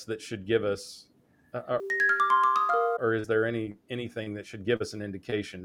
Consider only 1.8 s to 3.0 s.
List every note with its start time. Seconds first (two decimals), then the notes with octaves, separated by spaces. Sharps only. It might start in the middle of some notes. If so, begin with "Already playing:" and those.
Already playing: G4
1.90 A#6
2.00 G#6
2.09 F6
2.20 D6
2.30 C6
2.44 D6
2.56 D#6
2.69 A#4 F5 F6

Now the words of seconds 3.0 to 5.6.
or is there any anything that should give us an indication